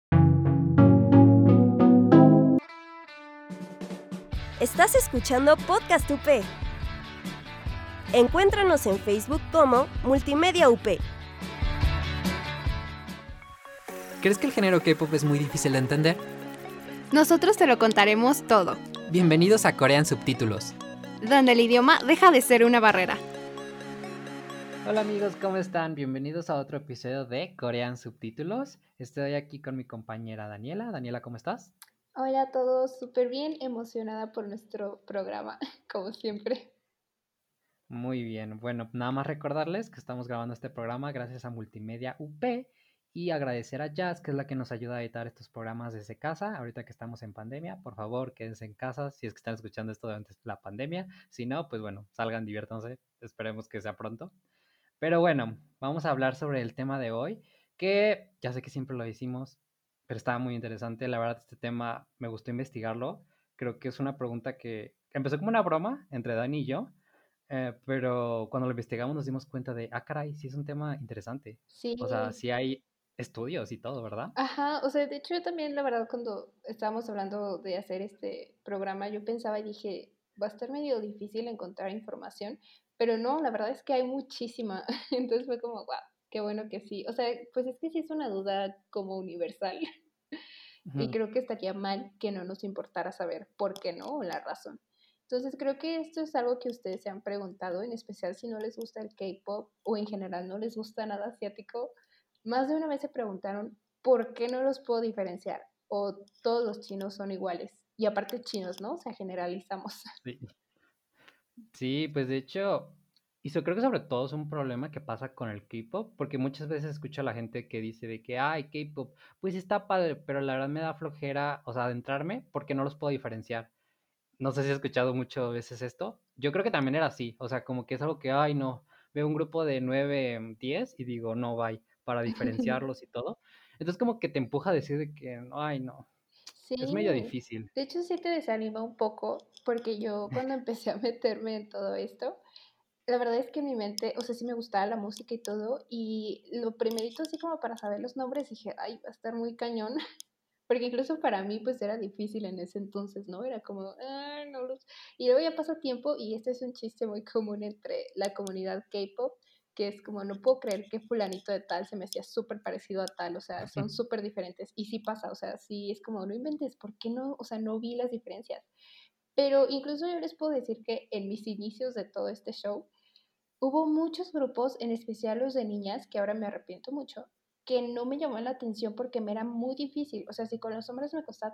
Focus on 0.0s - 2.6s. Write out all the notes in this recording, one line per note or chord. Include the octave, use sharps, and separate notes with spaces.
F#2 C#3 E3
F#2 C#3 E3
A2 F#3 A#3 C#4
A2 F#3 A#3 C#4
A2 F#3 B3
A2 F#3 B3
D#3 G#3 C4 E4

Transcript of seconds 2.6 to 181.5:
Estás escuchando Podcast UP. Encuéntranos en Facebook como Multimedia UP. ¿Crees que el género K-pop es muy difícil de entender? Nosotros te lo contaremos todo, Bienvenidos a Corean Subtítulos. donde el idioma deja de ser una barrera. Hola amigos, ¿cómo están? Bienvenidos a otro episodio de Corean Subtítulos. Estoy aquí con mi compañera Daniela. Daniela, ¿cómo estás? Hola a todos, súper bien emocionada por nuestro programa, como siempre. Muy bien. Bueno, nada más recordarles que estamos grabando este programa gracias a Multimedia UP y agradecer a Jazz, que es la que nos ayuda a editar estos programas desde casa, ahorita que estamos en pandemia. Por favor, quédense en casa si es que están escuchando esto durante la pandemia. Si no, pues bueno, salgan, diviértanse. Esperemos que sea pronto. Pero bueno, vamos a hablar sobre el tema de hoy, que ya sé que siempre lo decimos, pero estaba muy interesante. La verdad, este tema me gustó investigarlo. Creo que es una pregunta que empezó como una broma entre Dani y yo, eh, pero cuando lo investigamos nos dimos cuenta de, ah, caray, sí es un tema interesante. Sí. O sea, sí hay estudios y todo, ¿verdad? Ajá, o sea, de hecho yo también, la verdad, cuando estábamos hablando de hacer este programa, yo pensaba y dije, va a estar medio difícil encontrar información, pero no, la verdad es que hay muchísima. Entonces fue como, wow, qué bueno que sí. O sea, pues es que sí es una duda como universal. Y creo que estaría mal que no nos importara saber por qué no o la razón. Entonces creo que esto es algo que ustedes se han preguntado, en especial si no les gusta el K-pop o en general no les gusta nada asiático. Más de una vez se preguntaron por qué no los puedo diferenciar o todos los chinos son iguales. Y aparte chinos, ¿no? O sea, generalizamos. Sí. Sí, pues de hecho, y eso creo que sobre todo es un problema que pasa con el K-pop, porque muchas veces escucho a la gente que dice de que, ay, K-pop, pues está padre, pero la verdad me da flojera, o sea, adentrarme porque no los puedo diferenciar. No sé si has escuchado muchas veces esto. Yo creo que también era así, o sea, como que es algo que, ay, no, veo un grupo de 9, 10 y digo, no, bye, para diferenciarlos y todo. Entonces como que te empuja a decir de que, ay, no, es medio Sí, difícil. de hecho sí te desanima un poco porque yo cuando empecé a meterme en todo esto, la verdad es que en mi mente, o sea, sí me gustaba la música y todo, y lo primerito así como para saber los nombres, dije, ay, va a estar muy cañón, porque incluso para mí pues era difícil en ese entonces, ¿no? Era como, ah, no los... Y luego ya pasa tiempo y este es un chiste muy común entre la comunidad K-pop, que es como, no puedo creer que fulanito de tal se me hacía súper parecido a tal, o sea, son súper diferentes, y sí pasa, o sea, sí es como, no inventes, ¿por qué no? O sea, no vi las diferencias. Pero incluso yo les puedo decir que en mis inicios de todo este show, Hubo muchos grupos, en especial los de niñas, que ahora me arrepiento mucho, que no me llamó la atención porque me era muy difícil. O sea, si con los hombres me costaba